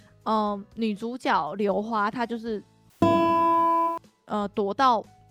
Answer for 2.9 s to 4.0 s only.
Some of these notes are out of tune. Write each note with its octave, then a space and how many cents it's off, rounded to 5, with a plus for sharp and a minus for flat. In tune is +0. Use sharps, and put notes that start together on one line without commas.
E4 +20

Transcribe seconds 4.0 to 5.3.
呃躲到，